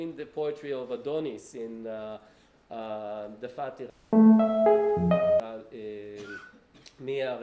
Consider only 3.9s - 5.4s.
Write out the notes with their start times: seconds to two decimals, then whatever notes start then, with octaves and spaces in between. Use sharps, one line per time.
4.13 A3
4.39 E5
4.66 G#4
4.97 F2
5.11 D#5